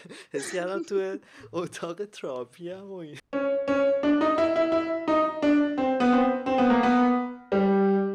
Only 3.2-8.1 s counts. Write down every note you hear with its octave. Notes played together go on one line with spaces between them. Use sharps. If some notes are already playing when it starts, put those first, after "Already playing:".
C#4
C#4
D4
D#4
E4
E4
E4
D#4
D4
C4
B3
C4
C4
B3
A#3
B3
G3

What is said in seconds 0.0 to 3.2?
حس کردم تو اتاق تراپی هم و